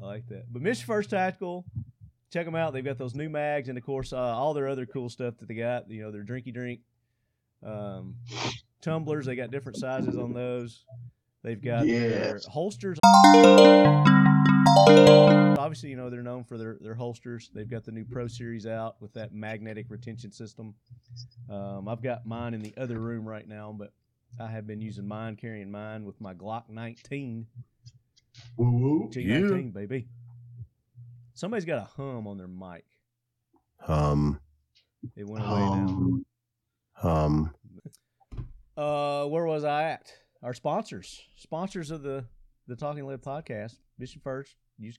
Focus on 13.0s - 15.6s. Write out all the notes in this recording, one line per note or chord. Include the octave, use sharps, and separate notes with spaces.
G3 F5 A#5
G5 C6
D4 F5 A#5
A#4
G3 C5
A#4 D5
D4
D3
G3 C4
D3
G3 C4
D3 F5 A#5
D5 G5
G3 D4 A#4 D5
C5
D3 A#4 D5
G3 D4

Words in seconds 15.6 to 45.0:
Obviously, you know they're known for their their holsters. They've got the new Pro Series out with that magnetic retention system. Um, I've got mine in the other room right now, but I have been using mine, carrying mine with my Glock 19 Woo woo. G19, baby. Somebody's got a hum on their mic. Hum. It went away now. Um, um, Uh, where was I at? Our sponsors, sponsors of the the Talking Lead podcast. Mission First, use